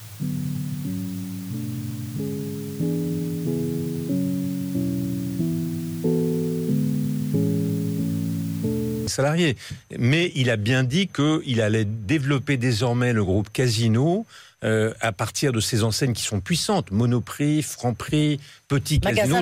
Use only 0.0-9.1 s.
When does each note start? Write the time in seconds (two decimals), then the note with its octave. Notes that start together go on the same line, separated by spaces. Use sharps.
0.20 D3 F#3 B3
0.85 G#2 F#3 C#4
1.50 B2 A3 D4
2.16 D3 G#3 C#4 G#4
2.80 E3 B3 D4 G#4
3.45 C#3 E3 B3 E4 G#4
4.09 C#3 F#3 C#4
4.75 E2 B2 F#3 C#4 E4
5.39 E3 B3 E4
6.04 E3 B3 F#4 A4
6.69 D3 G#3 B3
7.33 A2 E3 G#3 C#4 G#4
7.99 G#2 E3 A3 C#4
8.63 E2 B2 A3 D4 A4